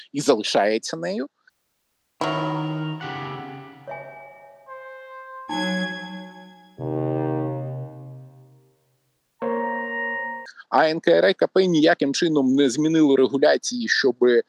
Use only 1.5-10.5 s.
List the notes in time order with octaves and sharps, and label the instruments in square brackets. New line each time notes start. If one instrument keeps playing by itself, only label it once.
[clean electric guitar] D#3 A#4 [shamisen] F#3 E4
[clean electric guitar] C#3 G4 F#5
[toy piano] C#5 E5 G#5
[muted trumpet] C5
[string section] F#3 G#6 [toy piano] D#4 [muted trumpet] G#5
[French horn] D#2 [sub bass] C3
[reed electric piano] A#3 C5 C#5 [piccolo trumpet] A#5